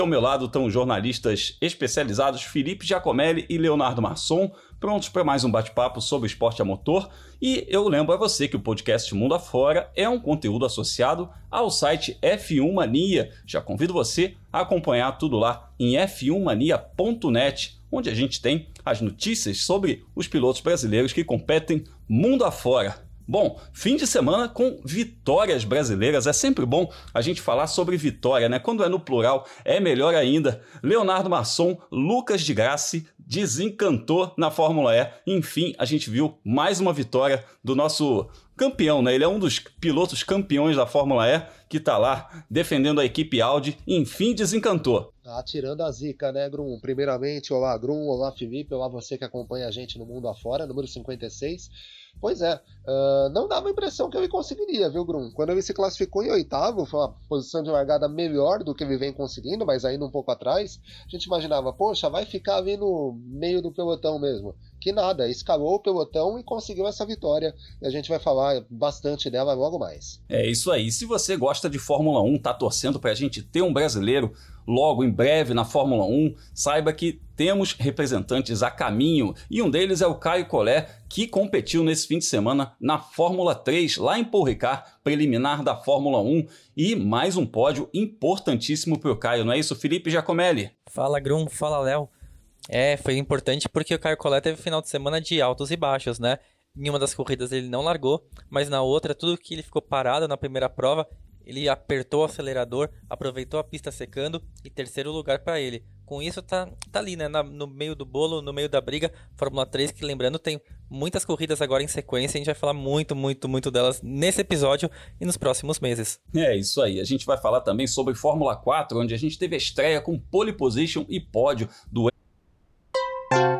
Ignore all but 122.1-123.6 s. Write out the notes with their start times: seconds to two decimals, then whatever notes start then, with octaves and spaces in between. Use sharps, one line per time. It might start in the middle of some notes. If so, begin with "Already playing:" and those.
122.94 C5 B5
123.31 C3 F#4 C5 F5 G5 A5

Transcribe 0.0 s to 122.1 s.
ao meu lado estão os jornalistas especializados Felipe Giacomelli e Leonardo Masson, prontos para mais um bate-papo sobre esporte a motor. E eu lembro a você que o podcast Mundo Afora é um conteúdo associado ao site F1 Mania. Já convido você a acompanhar tudo lá em f1mania.net, onde a gente tem as notícias sobre os pilotos brasileiros que competem mundo afora. Bom, fim de semana com vitórias brasileiras. É sempre bom a gente falar sobre vitória, né? Quando é no plural, é melhor ainda. Leonardo Masson, Lucas de Grassi desencantou na Fórmula E. Enfim, a gente viu mais uma vitória do nosso campeão, né? Ele é um dos pilotos campeões da Fórmula E que tá lá defendendo a equipe Audi. Enfim, desencantou. Tá tirando a zica, né, Grum? Primeiramente, olá, Grum, olá, Felipe, olá, você que acompanha a gente no mundo afora, número 56. Pois é, uh, não dava a impressão que ele conseguiria, viu, Grum? Quando ele se classificou em oitavo, foi uma posição de largada melhor do que ele vem conseguindo, mas ainda um pouco atrás, a gente imaginava, poxa, vai ficar ali no meio do pelotão mesmo. Que nada, escalou o pelotão e conseguiu essa vitória. E a gente vai falar bastante dela logo mais. É isso aí. Se você gosta de Fórmula 1, tá torcendo pra gente ter um brasileiro logo em breve na Fórmula 1, saiba que temos representantes a caminho e um deles é o Caio Collet, que competiu nesse fim de semana na Fórmula 3, lá em Paul Ricard, preliminar da Fórmula 1 e mais um pódio importantíssimo para o Caio, não é isso, Felipe Giacomelli? Fala Grum, fala Léo. É, foi importante porque o Caio Collet teve final de semana de altos e baixos, né? Em uma das corridas ele não largou, mas na outra, tudo que ele ficou parado na primeira prova, ele apertou o acelerador, aproveitou a pista secando e terceiro lugar para ele com isso tá, tá ali, né? Na, no meio do bolo, no meio da briga. Fórmula 3, que lembrando, tem muitas corridas agora em sequência. A gente vai falar muito, muito, muito delas nesse episódio e nos próximos meses. É isso aí. A gente vai falar também sobre Fórmula 4, onde a gente teve a estreia com pole position e pódio do